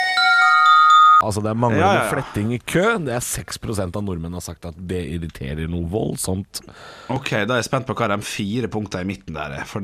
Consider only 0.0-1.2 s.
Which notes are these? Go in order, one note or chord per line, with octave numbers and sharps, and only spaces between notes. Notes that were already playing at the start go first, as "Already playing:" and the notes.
Already playing: F#5 A#6
F6
D#6
D#6
D#6